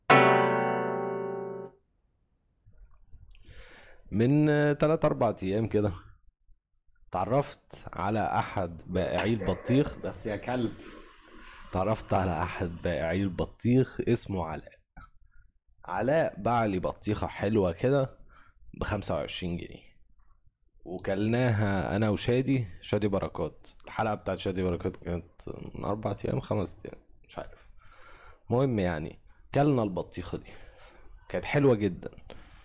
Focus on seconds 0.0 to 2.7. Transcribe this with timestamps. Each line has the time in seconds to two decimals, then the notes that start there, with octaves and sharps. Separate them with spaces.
0.10 C3 F#3 G3 A3 B3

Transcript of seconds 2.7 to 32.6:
من تلات أربع أيام كده تعرفت على أحد بائعي البطيخ؟ بس يا كلب. تعرفت على أحد بائعي البطيخ اسمه علاء. علاء باع لي بطيخة حلوة كده بخمسة وعشرين جنيه. وكلناها أنا وشادي شادي بركات. الحلقة بتاعت شادي بركات كانت من أربع أيام خمس أيام مش عارف. مهم يعني كلنا البطيخة دي. كانت حلوة جدا.